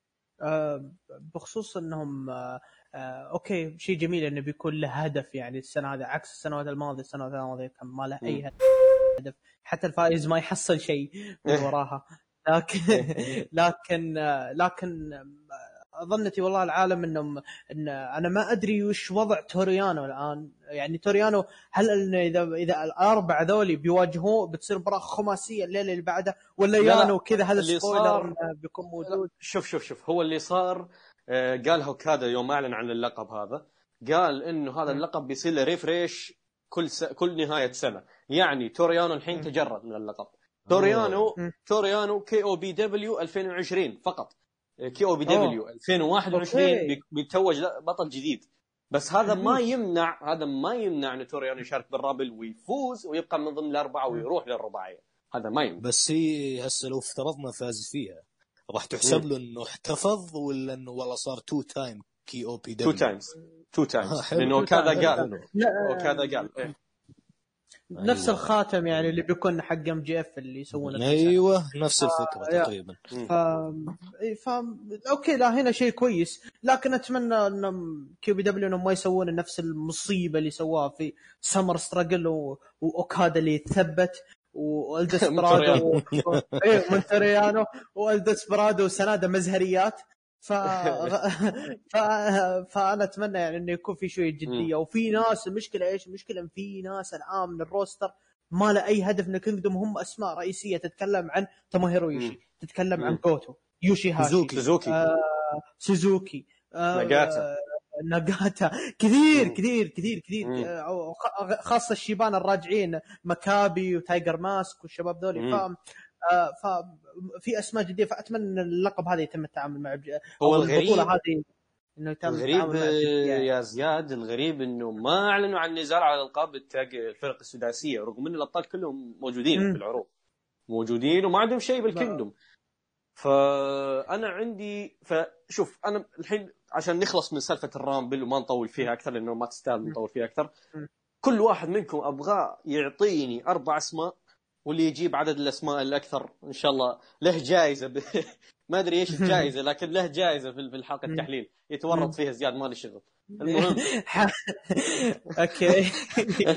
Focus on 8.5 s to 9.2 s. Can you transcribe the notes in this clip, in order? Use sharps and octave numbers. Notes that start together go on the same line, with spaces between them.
C5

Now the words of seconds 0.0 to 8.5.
آه، بخصوص إنهم آه، آه، okay شيء جميل إنه بيكون له هدف يعني السنة هذه عكس السنوات الماضية. السنوات الماضية كان ما له أي.